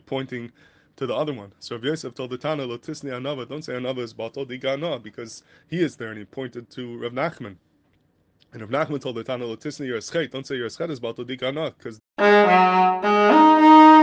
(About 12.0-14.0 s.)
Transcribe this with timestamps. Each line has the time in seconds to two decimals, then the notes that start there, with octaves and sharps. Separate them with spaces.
12.20 G#3
12.47 F#3
13.03 G#3
13.31 D#4
13.60 D#4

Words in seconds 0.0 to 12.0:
pointing to the other one. So if Yosef told the Tana, Lotisni Anava, don't say Anava is Batal, Ikana, because he is there and he pointed to Rav Nachman. And Rav Nachman told the Tana Lotisni Yereschet, don't say Yereschet is Bato Dikana, because